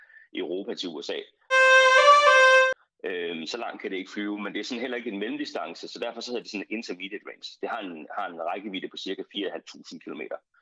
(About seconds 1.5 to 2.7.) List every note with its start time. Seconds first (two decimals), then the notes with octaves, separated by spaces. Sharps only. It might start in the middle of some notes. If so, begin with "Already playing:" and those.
Already playing: C5
1.98 D5
2.26 C5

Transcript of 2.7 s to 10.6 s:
Øh, så langt kan det ikke flyve, men det er sådan heller ikke en mellemdistance, så derfor så hedder det sådan en Intermediate Range. Det har en, har en rækkevidde på cirka 4.500 km.